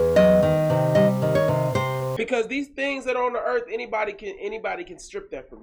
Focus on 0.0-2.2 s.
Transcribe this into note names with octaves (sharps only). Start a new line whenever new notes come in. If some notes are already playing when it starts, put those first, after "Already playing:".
Already playing: E2
F#3 D#5
D#3
C3
G3 D#5
D#3
C#5
C3
C3 C5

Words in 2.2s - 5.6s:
Because these things that are on the earth, anybody can anybody can strip that from